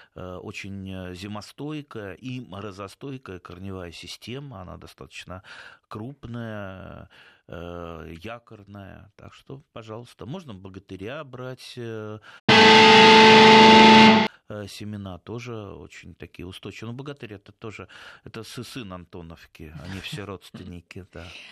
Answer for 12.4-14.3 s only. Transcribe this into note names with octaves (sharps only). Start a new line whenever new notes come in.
A3 G#4